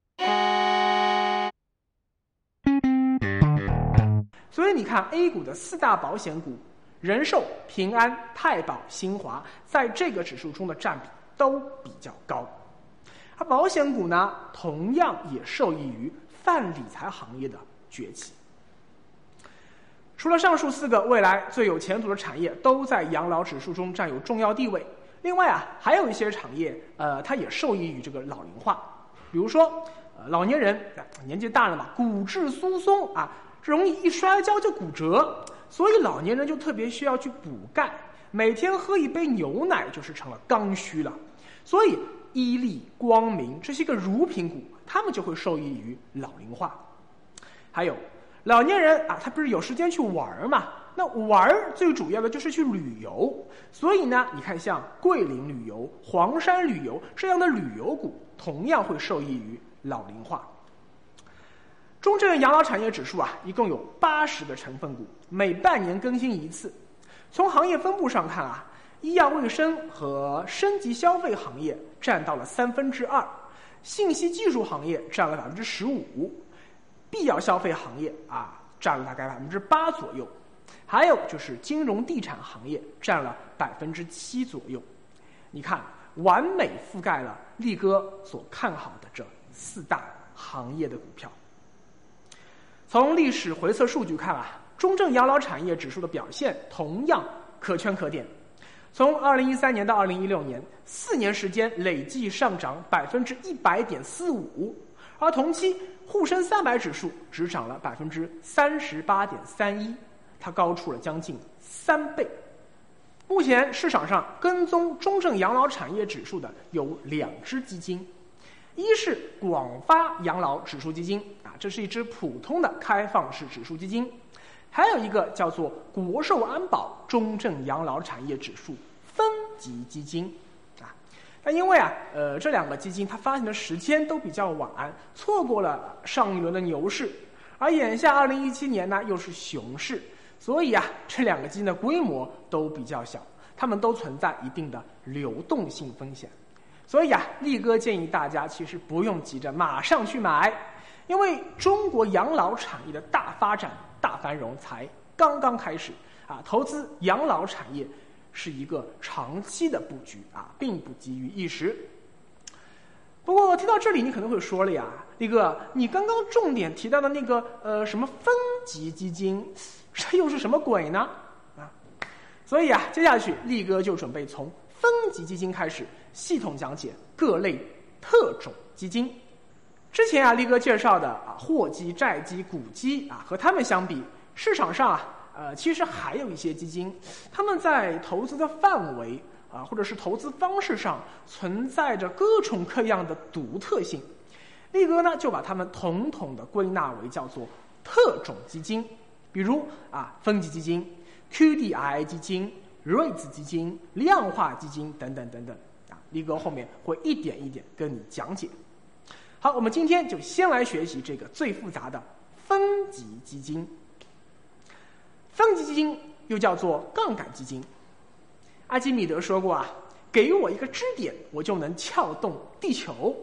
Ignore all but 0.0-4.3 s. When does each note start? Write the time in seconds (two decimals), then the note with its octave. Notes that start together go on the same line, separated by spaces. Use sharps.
0.20 G#3 F#4
2.66 C#4
2.84 C4
3.21 G2
3.41 D3
3.56 G2
3.67 D#1
3.97 G#2